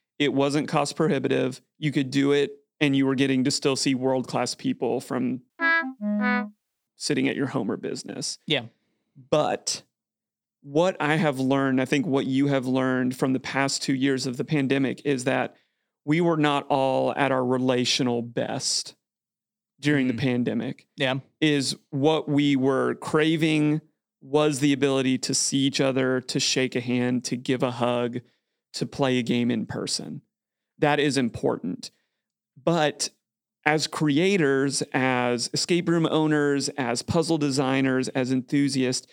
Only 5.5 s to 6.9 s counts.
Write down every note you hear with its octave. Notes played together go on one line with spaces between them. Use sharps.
C#4 E4
C4
G#3
B3